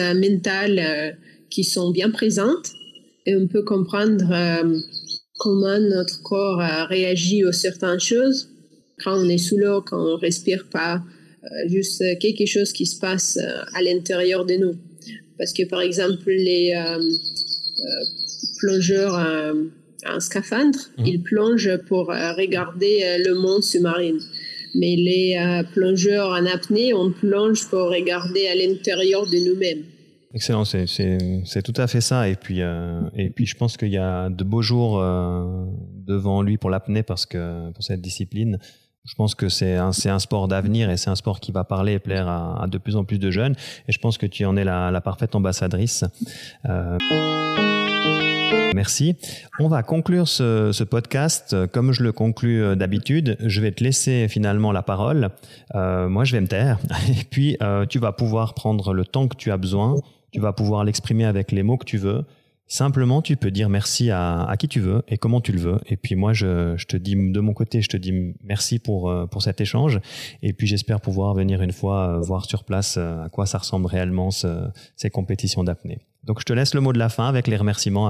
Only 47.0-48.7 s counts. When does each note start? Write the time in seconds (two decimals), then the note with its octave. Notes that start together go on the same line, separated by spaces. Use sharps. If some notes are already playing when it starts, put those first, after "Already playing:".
Already playing: C4 G#4
47.10 D#3
47.57 G#3 F#4
47.88 G4
48.05 D#3
48.21 F#4
48.51 A3 F4